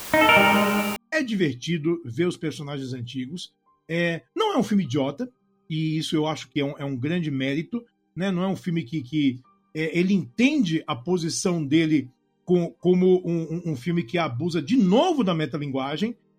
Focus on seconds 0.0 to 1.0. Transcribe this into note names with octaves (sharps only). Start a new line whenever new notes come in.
D#4
A4
A#4
G3
G#3